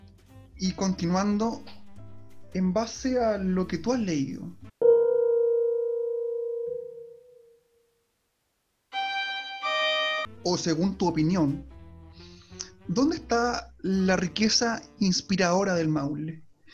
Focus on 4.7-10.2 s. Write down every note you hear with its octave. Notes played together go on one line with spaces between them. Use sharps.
A#4 B4
G5
D#5 D6